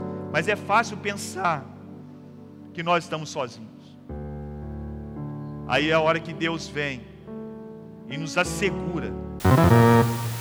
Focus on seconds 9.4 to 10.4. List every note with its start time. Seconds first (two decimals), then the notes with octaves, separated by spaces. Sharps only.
9.45 F#2
9.51 C3
9.57 E3
9.64 F2
9.70 A#2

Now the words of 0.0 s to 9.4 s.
Mas é fácil pensar que nós estamos sozinhos. Aí é a hora que Deus vem e nos assegura